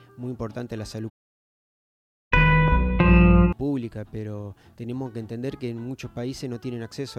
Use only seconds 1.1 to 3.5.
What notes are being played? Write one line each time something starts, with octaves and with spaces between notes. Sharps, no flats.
E1 D#3 B4
B1
A#1 G2 F3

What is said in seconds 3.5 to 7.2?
pública, pero tenemos que entender que en muchos países no tienen acceso